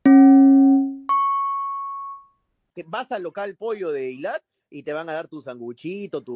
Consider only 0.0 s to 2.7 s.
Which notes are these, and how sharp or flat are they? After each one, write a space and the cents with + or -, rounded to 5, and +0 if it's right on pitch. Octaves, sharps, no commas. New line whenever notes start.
C#4 -30
C#6 -5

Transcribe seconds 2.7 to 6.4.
Te vas al local pollo de Ilat y te van a dar tu sanguchito, tu